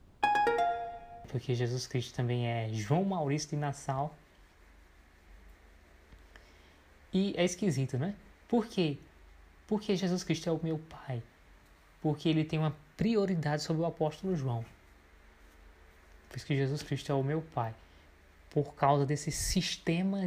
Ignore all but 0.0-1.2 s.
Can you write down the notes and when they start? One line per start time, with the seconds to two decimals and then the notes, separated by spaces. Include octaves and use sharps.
0.24 G#5
0.35 G#5
0.47 A#4
0.58 F5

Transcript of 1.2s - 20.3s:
Porque Jesus Cristo também é João Maurício de Nassau. E é esquisito, né? Por quê? Porque Jesus Cristo é o meu pai. Porque ele tem uma prioridade sobre o apóstolo João. Por isso que Jesus Cristo é o meu pai. Por causa desse sistema